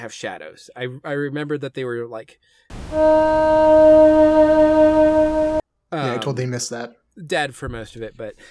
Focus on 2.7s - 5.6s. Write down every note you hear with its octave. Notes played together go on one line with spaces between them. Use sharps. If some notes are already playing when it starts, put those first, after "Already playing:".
D#4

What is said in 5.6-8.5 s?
yeah, I um, totally missed that. dead for most of it, but